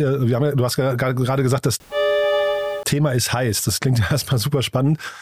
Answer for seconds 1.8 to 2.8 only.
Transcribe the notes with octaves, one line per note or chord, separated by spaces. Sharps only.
G#4 D5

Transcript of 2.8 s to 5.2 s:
Thema ist heiß. Das klingt ja erstmal super spannend.